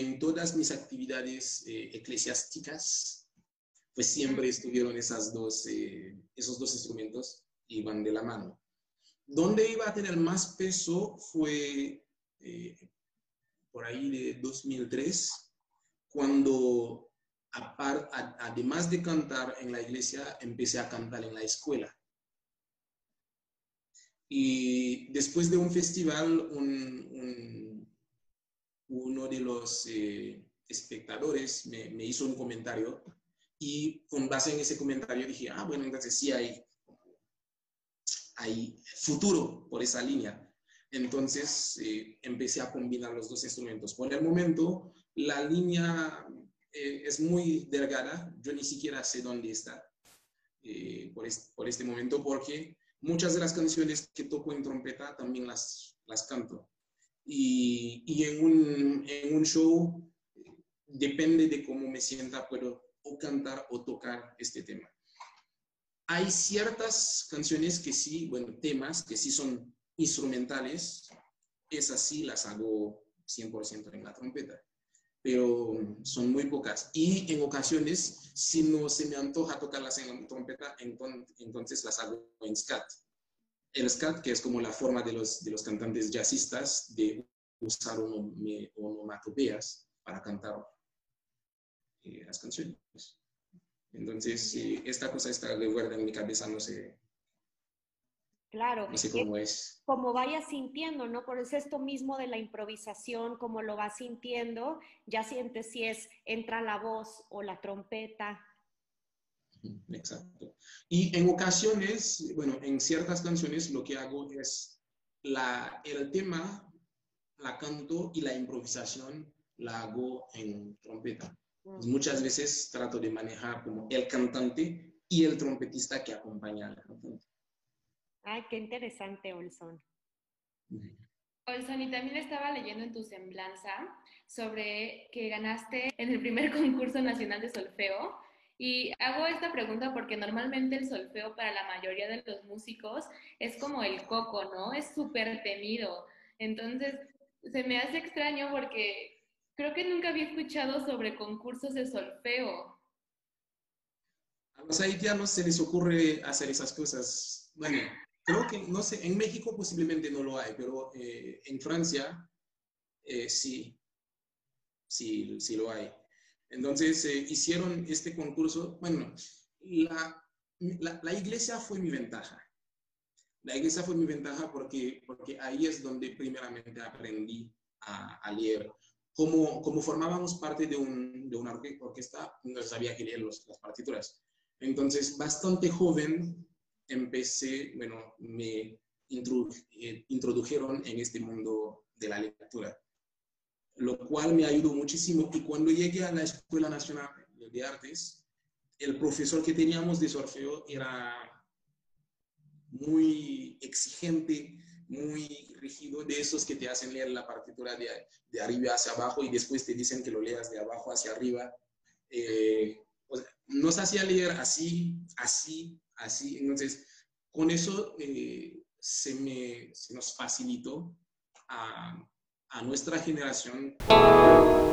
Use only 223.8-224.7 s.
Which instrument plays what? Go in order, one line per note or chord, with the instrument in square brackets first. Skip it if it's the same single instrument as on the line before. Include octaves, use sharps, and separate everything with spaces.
[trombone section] B2 E3 G#4 [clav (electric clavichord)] A3
[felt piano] D#4 F#4 A#4